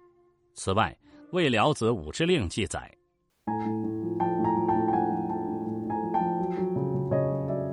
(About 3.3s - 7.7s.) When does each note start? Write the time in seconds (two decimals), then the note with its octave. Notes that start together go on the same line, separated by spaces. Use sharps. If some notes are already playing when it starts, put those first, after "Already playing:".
3.47 A2 G#5 A#5
3.65 A2
3.84 A2
4.02 F3
4.20 F3 G5 A5
4.39 A2
4.44 G#5 A#5
4.57 F3
4.69 G5 A5
4.75 A2
4.88 G5
4.93 F3 F#5 G#5
5.11 F3
5.29 F3 G5 A5
5.48 A2
5.66 A2
5.84 A2
5.90 G#5 A#5
6.03 F3
6.14 G5 A5
6.20 F3
6.39 F#3
6.57 F#3
6.76 C#3
6.94 C#3
7.11 C#3 C#5 D#5
7.30 F#3
7.48 F#3 D5 E5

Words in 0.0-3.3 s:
此外。《魏辽子武之令》记载：